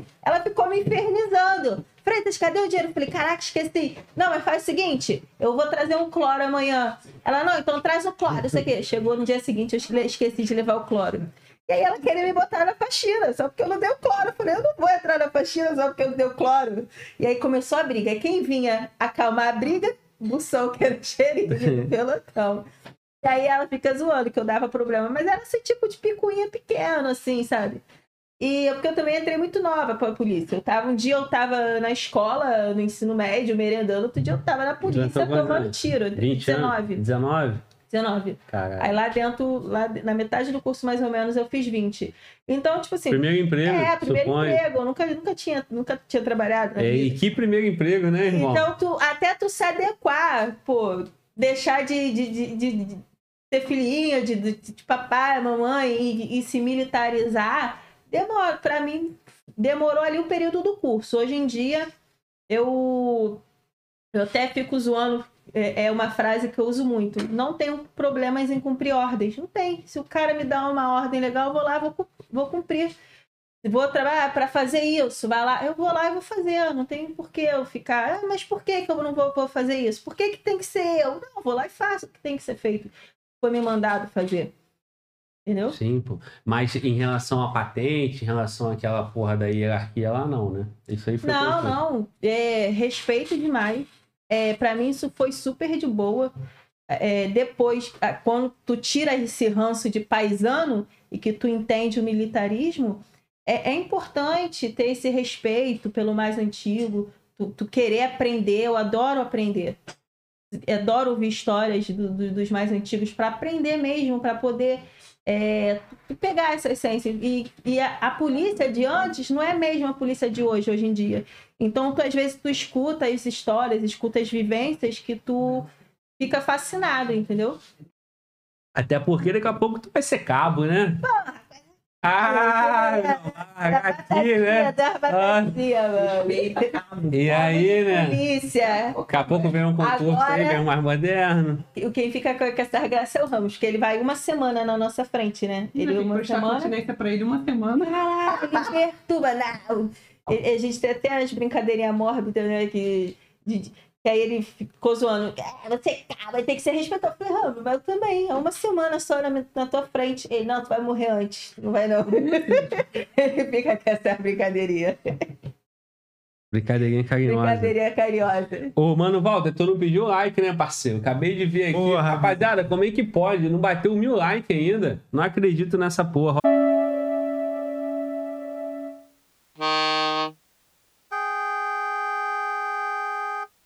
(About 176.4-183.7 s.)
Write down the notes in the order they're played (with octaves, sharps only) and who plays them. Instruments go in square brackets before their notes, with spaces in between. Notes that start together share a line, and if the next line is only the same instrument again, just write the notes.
[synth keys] C#4 D5 E5
[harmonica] D#3
[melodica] G#4 G5